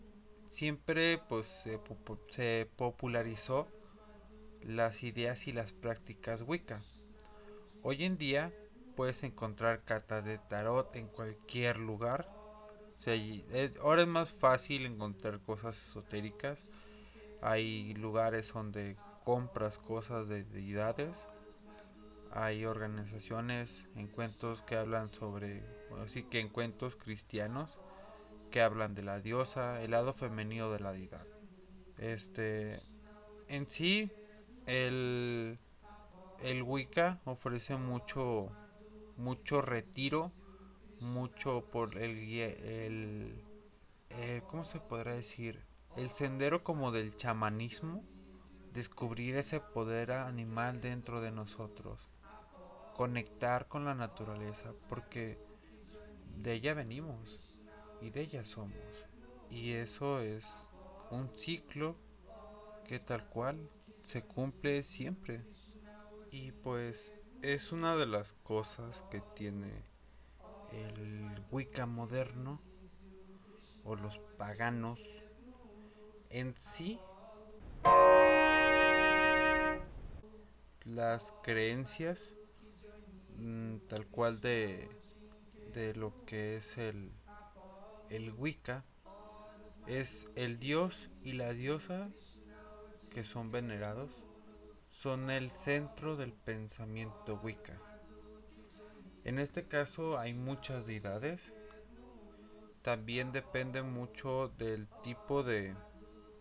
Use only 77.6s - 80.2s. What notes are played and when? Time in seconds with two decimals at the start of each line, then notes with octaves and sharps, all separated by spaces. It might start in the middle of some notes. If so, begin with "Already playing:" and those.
77.85 D#3 F#3 C#4 D#4 F5 C6